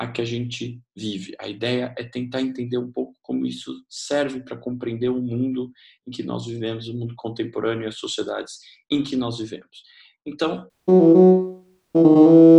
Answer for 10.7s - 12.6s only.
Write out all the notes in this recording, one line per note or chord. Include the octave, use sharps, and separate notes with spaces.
F#3
E3
F#3
E3
D#3
D#3
E3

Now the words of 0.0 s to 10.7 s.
a que a gente vive. A ideia é tentar entender um pouco como isso serve para compreender o mundo em que nós vivemos, o mundo contemporâneo e as sociedades em que nós vivemos. Então,